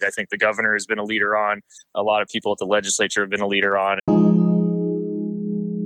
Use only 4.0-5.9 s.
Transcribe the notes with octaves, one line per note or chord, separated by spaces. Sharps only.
F3 G#3 D#4 G#4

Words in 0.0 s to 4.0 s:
I think the governor has been a leader on. A lot of people at the legislature have been a leader on.